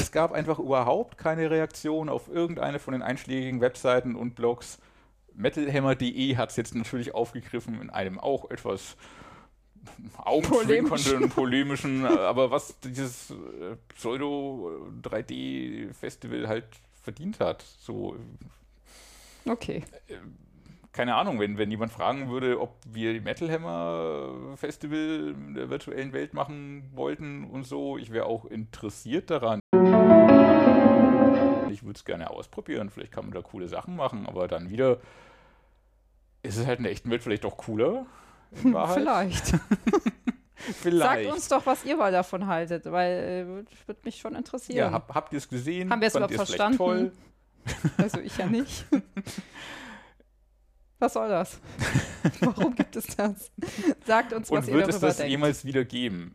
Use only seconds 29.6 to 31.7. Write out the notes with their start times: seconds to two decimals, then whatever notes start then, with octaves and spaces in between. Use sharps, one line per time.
29.73 F#3
29.92 A3
30.10 E4
30.28 C#4
30.47 D#4
30.67 C4
30.85 C4
31.04 C4
31.21 C#4
31.41 C#4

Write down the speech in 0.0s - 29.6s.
Es gab einfach überhaupt keine Reaktion auf irgendeine von den einschlägigen Webseiten und Blogs. Metalhammer.de hat es jetzt natürlich aufgegriffen in einem auch etwas augenzwinkernden, polemischen, aber was dieses äh, Pseudo-3D-Festival halt verdient hat. So. Okay. Äh, keine Ahnung, wenn, wenn jemand fragen würde, ob wir die Metal Hammer Festival in der virtuellen Welt machen wollten und so, ich wäre auch interessiert daran.